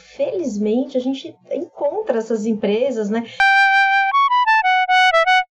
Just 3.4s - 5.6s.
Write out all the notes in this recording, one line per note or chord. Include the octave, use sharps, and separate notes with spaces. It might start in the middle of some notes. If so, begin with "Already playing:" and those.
Already playing: G5
C#6
B5
A5
F#5
F#5
E5
F#5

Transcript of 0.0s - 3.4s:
Felizmente, a gente encontra essas empresas, né,